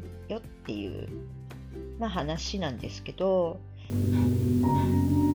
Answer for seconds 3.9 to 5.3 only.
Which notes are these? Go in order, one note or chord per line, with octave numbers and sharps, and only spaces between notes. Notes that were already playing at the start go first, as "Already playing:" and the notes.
Already playing: G1
E1
E1
E1
F#1 A#5
F#2
D3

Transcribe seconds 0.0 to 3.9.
よっていう、まあ、話なんですけど、